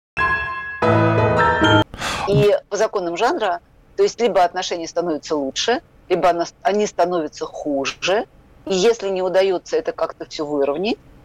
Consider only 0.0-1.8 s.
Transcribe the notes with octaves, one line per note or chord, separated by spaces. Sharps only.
C6 G#6 E7
A1 B4 D#5 E5
E1 A3 B4 D#5
A#5 E6 G6 A6
G#2 D#3 D#4 A4 F6 G7